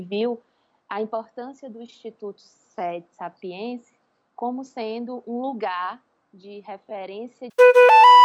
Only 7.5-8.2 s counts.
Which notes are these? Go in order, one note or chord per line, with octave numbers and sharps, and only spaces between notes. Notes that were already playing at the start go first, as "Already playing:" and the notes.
B4
B4
A5
B5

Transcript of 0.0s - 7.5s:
viu a importância do Instituto Sede Sapiense como sendo um lugar de referência,